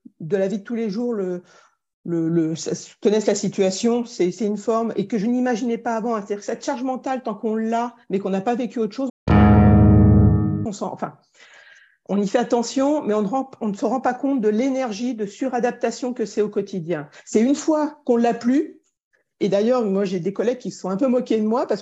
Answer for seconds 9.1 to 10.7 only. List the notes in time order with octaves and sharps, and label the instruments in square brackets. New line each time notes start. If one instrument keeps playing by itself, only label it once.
[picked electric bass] D#1 G#2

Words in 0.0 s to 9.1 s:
de la vie de tous les jours le, le, le, connaissent la situation, c'est une forme et que je n'imaginais pas avant. C'est-à-dire que cette charge mentale, tant qu'on l'a, mais qu'on n'a pas vécu autre chose,